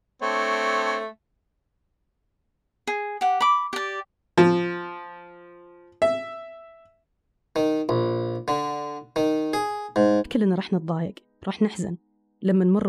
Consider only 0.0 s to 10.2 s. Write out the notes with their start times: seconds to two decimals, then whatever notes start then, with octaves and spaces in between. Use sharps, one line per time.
0.22 A3 C4 D4 C#5
2.87 G#4
3.21 G4 F#5
3.40 B5 D6
3.73 G4 D5
4.38 F3
6.02 E5
7.56 D#3
7.89 A#1
8.48 D3
9.16 D#3
9.53 G#4
9.96 G#2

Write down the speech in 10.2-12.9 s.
كلنا رح نتضايق رح نحزن لما نمر